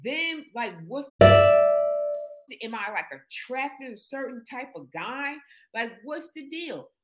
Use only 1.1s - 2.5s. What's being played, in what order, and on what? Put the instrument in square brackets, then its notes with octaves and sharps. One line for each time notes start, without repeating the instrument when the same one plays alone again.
[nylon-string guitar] D5 E5